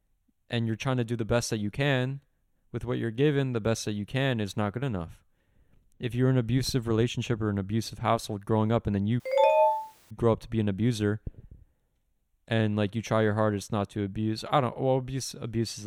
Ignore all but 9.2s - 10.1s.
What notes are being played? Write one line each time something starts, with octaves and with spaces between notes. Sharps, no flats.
C5
C#5
A5
D#5
A5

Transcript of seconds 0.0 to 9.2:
and you're trying to do the best that you can with what you're given, the best that you can is not good enough. If you're in an abusive relationship or an abusive household growing up and then you